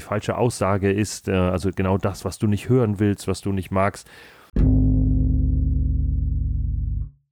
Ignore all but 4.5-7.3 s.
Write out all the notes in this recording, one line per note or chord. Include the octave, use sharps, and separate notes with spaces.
G#1 D2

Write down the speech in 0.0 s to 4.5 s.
falsche Aussage ist, äh, also genau das, was du nicht hören willst, was du nicht magst.